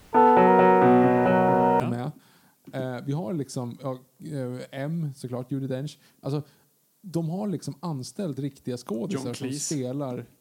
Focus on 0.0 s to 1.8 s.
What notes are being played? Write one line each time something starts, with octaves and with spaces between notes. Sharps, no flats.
B3 A4
F#3
A#4
F#3
B2
B2
A#4
F#3
B2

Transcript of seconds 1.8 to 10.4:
är med. Eh, vi har liksom eh, M såklart, Judi Dench. Alltså, de har liksom anställt riktiga skådisar som spelar.